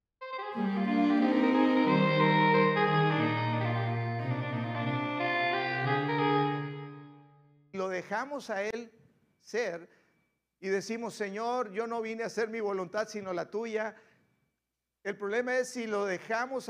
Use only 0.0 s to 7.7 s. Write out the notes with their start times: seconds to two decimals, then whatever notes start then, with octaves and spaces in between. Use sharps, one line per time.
0.21 C5
0.33 C5
0.38 G4
0.43 G#4
0.54 G3 A#3 G#4
0.66 G4
0.77 F4
0.87 A#3 D4 F4
0.98 F4
1.10 G4
1.20 C4 D#4 G4
1.32 A#4
1.43 A#4
1.54 G#4
1.66 A#4
1.76 A#4
1.87 D#3 G3 C5
2.20 A#4
2.54 C5
2.76 G#4
2.87 D#3 G#4
3.11 D4
3.20 A#2 D#4
3.53 D4
3.61 G4
3.65 F4
3.75 G4
3.87 F4
4.20 C3 D#4
4.31 D4
4.42 D4
4.53 A#2 D#4
4.65 F4
4.76 D4
4.86 C3 D4
5.20 F4
5.53 G4
5.86 D3 G#4
6.08 A#4
6.19 G#4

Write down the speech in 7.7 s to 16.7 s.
lo dejamos a Él ser y decimos, Señor, yo no vine a hacer mi voluntad sino la tuya, el problema es si lo dejamos